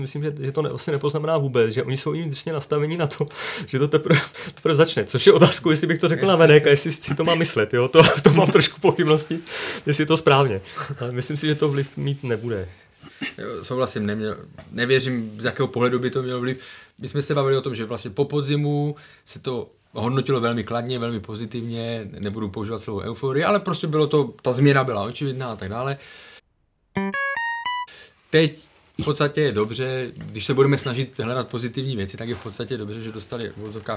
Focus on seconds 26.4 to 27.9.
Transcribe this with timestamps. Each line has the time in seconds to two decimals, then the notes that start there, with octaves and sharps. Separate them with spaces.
26.97 G3
27.14 C#5
27.37 A#5
27.66 B5